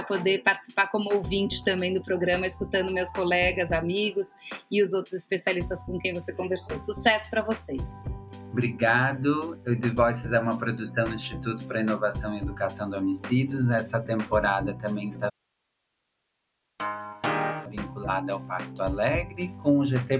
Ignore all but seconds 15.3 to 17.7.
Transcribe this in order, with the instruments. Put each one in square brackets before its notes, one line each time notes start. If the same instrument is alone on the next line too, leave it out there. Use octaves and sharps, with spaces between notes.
[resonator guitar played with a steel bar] G#2
[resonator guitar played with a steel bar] A#2 G3 G#3 [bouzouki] D#3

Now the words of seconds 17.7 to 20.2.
vinculada ao Pacto Alegre com o GT